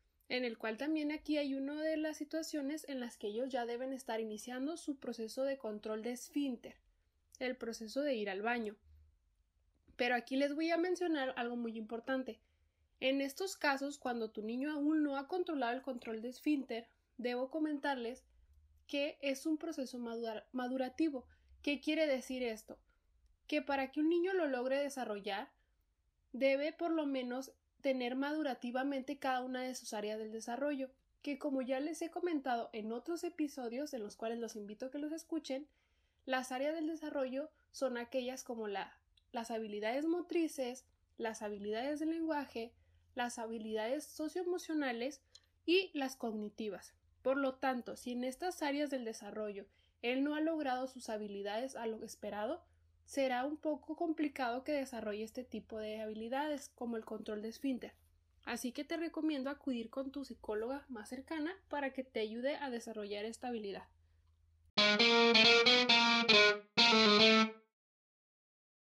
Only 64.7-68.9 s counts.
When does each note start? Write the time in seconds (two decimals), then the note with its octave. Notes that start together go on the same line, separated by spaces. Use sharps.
64.78 G#3
65.00 A#3
65.35 A3
65.45 A#3
65.66 B3
65.90 A#3
66.29 A3
66.33 G#3
66.78 A#3
66.92 A3
67.05 G#3
67.19 A3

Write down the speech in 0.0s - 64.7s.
en el cual también aquí hay una de las situaciones en las que ellos ya deben estar iniciando su proceso de control de esfínter, el proceso de ir al baño. Pero aquí les voy a mencionar algo muy importante. En estos casos, cuando tu niño aún no ha controlado el control de esfínter, debo comentarles que es un proceso madurativo. ¿Qué quiere decir esto? Que para que un niño lo logre desarrollar, debe por lo menos tener madurativamente cada una de sus áreas del desarrollo, que como ya les he comentado en otros episodios en los cuales los invito a que los escuchen, las áreas del desarrollo son aquellas como la, las habilidades motrices, las habilidades del lenguaje, las habilidades socioemocionales y las cognitivas. Por lo tanto, si en estas áreas del desarrollo él no ha logrado sus habilidades a lo esperado, será un poco complicado que desarrolle este tipo de habilidades, como el control de esfínter. Así que te recomiendo acudir con tu psicóloga más cercana para que te ayude a desarrollar esta habilidad.